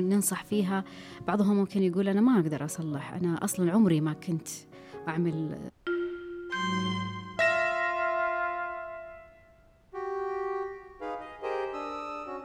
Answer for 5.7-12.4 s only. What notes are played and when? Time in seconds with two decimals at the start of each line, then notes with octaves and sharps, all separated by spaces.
5.87 F4
6.52 G#2 F#3 C6 G6
7.39 F4 E5 A#6 E7
9.94 F#4 G4
11.01 D#4 G#4 B4 F5
11.20 D#5
11.43 G4 G#4 A#4 C5 D#5
11.73 D4 D#6 E6
12.27 C#4 F#4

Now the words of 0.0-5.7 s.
ننصح فيها. بعضهم ممكن يقول أنا ما أقدر أصلح أنا أصلا عمري ما كنت أعمل